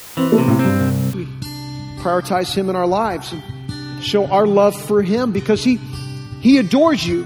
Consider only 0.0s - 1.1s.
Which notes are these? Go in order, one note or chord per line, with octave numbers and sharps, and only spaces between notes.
E3 C4
A3
C3
A2
C4
G2
C2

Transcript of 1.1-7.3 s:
We prioritize Him in our lives and show our love for Him because He, He adores you.